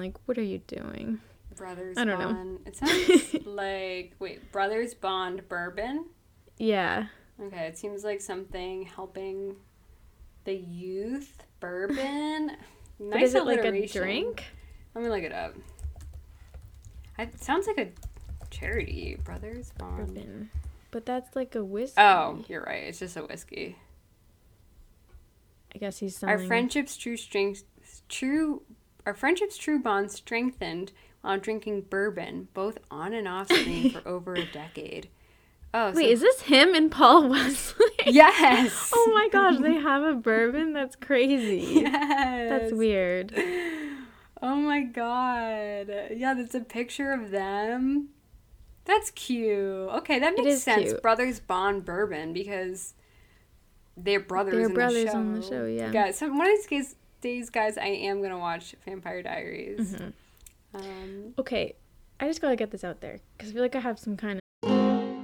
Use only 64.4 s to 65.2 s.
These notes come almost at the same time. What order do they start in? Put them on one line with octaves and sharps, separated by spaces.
A#4 G#3 C4 F#4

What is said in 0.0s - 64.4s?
Like, what are you doing? Brothers I don't know. It sounds like wait, Brothers Bond Bourbon. Yeah. Okay, it seems like something helping the youth. Bourbon. Nice but is it like a drink? Let me look it up. It sounds like a charity. Brothers Bond. Bourbon. But that's like a whiskey. Oh, you're right. It's just a whiskey. I guess he's Our friendship's true strength, true, our friendship's true bond strengthened while drinking bourbon, both on and off screen for over a decade. Oh, Wait, so, is this him and Paul Wesley? yes. oh my gosh, they have a bourbon? That's crazy. Yes. That's weird. Oh my god. Yeah, that's a picture of them. That's cute. Okay, that makes sense. cute. Brothers Bond Bourbon because they're brothers. They're in brothers the show. on the show, yeah. Guys, so one of these days, days, guys, I am gonna watch Vampire Diaries. Mm-hmm. Um, Okay, I just gotta get this out there because I feel like I have some kind